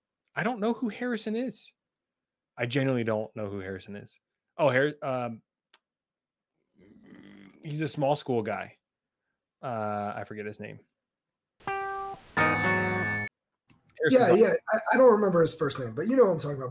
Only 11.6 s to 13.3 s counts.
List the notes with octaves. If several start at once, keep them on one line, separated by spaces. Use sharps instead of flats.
G4
G#1 E2 G#2 D#4 A#4 D#6 A6 C#7
F#3 F#4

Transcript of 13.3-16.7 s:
yeah, yeah. I, I, don't remember his first name, but you know what I'm talking about.